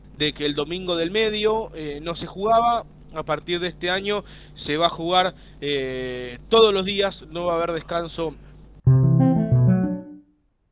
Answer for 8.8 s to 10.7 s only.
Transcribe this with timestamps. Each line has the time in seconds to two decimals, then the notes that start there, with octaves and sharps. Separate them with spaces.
8.87 C3
9.03 E3
9.20 C4
9.36 A3
9.51 B2
9.67 F#3
9.84 D4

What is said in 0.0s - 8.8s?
de que el domingo del medio eh, no se jugaba. A partir de este año se va a jugar eh, todos los días, no va a haber descanso